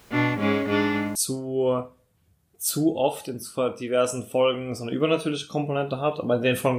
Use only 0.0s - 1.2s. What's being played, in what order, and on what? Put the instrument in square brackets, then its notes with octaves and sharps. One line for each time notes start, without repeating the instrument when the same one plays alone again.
[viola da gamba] B2 [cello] D4
[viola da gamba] G#2 G#3 [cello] C#4
[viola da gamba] G#2 G#3 [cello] D4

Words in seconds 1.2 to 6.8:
zu zu oft in diversen Folgen so eine übernatürliche Komponente hat, aber in den Folgen,